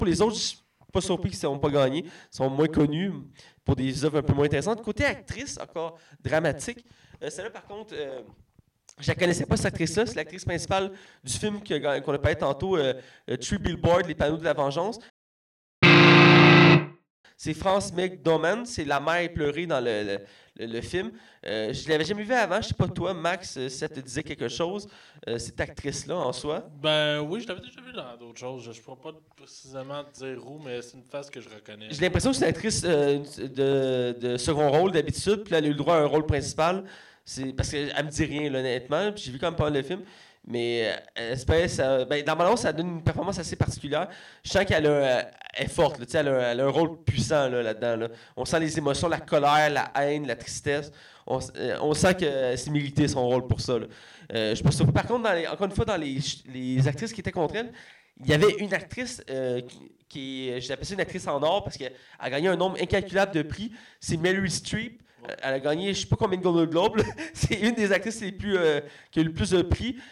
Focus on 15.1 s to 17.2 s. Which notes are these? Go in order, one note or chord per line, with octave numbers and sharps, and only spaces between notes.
D3 F3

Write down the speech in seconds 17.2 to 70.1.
C'est France McDormand. C'est la mère éplorée dans le, le- film. Euh, je l'avais jamais vue avant. Je sais pas toi, Max, euh, si ça te disait quelque chose, euh, cette actrice-là en soi. Ben oui, je l'avais déjà vu dans d'autres choses. Je ne pourrais pas précisément te dire où, mais c'est une face que je reconnais. J'ai l'impression que c'est une actrice euh, de, de second rôle d'habitude, puis elle a eu le droit à un rôle principal. Parce qu'elle me dit rien, là, honnêtement. Puis j'ai vu quand même pas le film. Mais euh, espèce, ça, ben, dans Malon, ça donne une performance assez particulière. Je sens qu'elle euh, est forte, elle, a, elle a un rôle puissant là, là-dedans. là. On sent les émotions, la colère, la haine, la tristesse. On, euh, on sent que c'est mérité son rôle pour ça. Euh, je sûr. Par contre, encore une fois, dans les, les actrices qui étaient contre elle, il y avait une actrice euh, qui, je l'appelle ça une actrice en or parce qu'elle a gagné un nombre incalculable de prix. C'est Meryl Streep. Elle a gagné, je sais pas combien de Golden Globes. là. C'est une des actrices les plus euh, qui a eu le plus de prix.